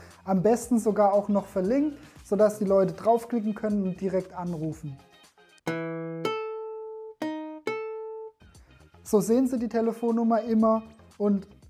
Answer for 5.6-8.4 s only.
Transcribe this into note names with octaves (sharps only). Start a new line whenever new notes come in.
E3
A4
D#4
A4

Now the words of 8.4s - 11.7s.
So sehen sie die Telefonnummer immer und